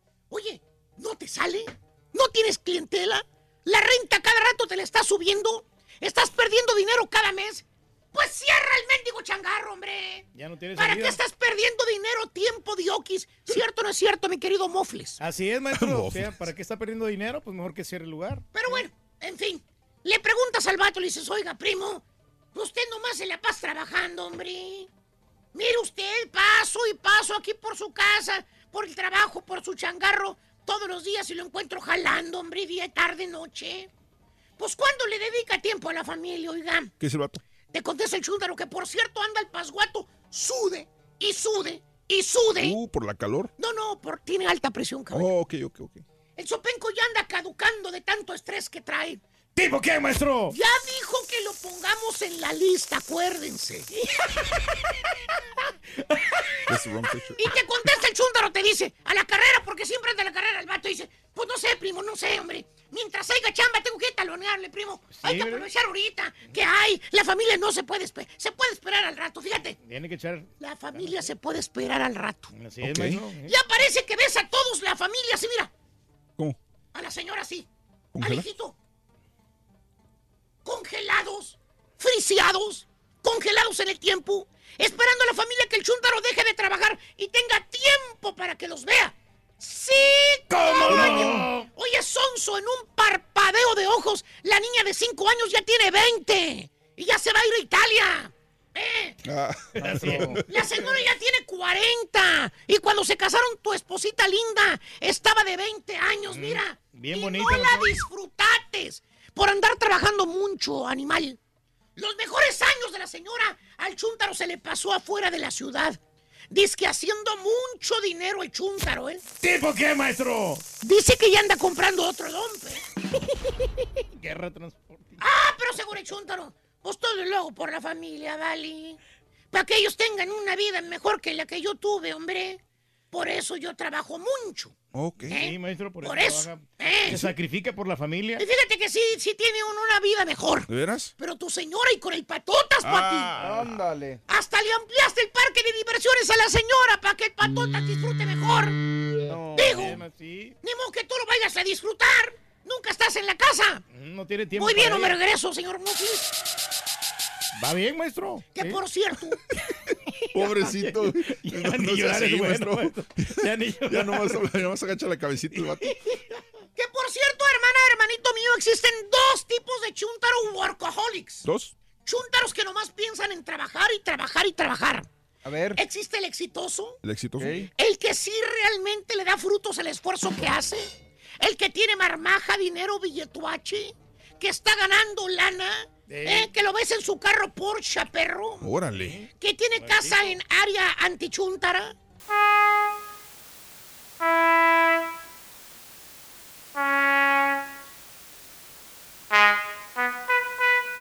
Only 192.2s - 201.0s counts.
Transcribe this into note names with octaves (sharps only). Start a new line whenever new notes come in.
G#4
E4
C#4
G#3
B3
B4
B4